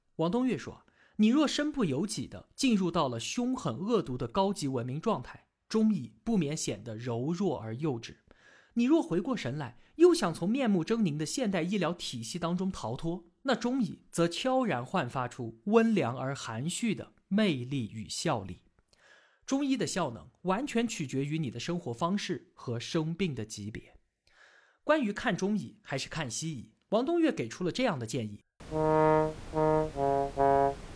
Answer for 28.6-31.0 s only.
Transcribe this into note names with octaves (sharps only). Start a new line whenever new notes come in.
D#3
D#3
C#3
C#3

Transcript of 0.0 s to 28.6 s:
王东岳说，你若身不由己的进入到了凶狠恶毒的高级文明状态。中医不免显得柔弱而幼稚。你若回过神来，又想从面目狰狞的现代医疗体系当中逃脱，那中医则悄然焕发出温良而含蓄的魅力与效力。中医的效能完全取决于你的生活方式和生病的级别。关于看中医还是看西医，王东岳给出了这样的建议。